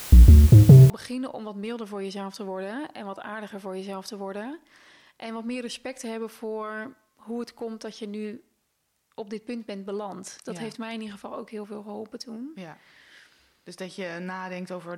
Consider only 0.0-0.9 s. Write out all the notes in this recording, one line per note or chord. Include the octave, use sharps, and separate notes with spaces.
A#1
D2
G#2
C3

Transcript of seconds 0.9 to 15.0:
beginnen om wat milder voor jezelf te worden en wat aardiger voor jezelf te worden. En wat meer respect te hebben voor hoe het komt dat je nu op dit punt bent beland. Dat Ja. heeft mij in ieder geval ook heel veel geholpen toen. Ja. Dus dat je nadenkt over,